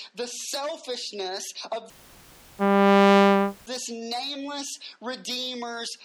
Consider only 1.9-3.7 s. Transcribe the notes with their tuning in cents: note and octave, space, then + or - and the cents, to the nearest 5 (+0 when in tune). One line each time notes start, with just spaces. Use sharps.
G3 +20